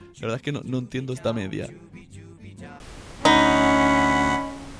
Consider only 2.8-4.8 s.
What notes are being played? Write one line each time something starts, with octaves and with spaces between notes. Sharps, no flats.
D2 C#4 D#4 F#5 B5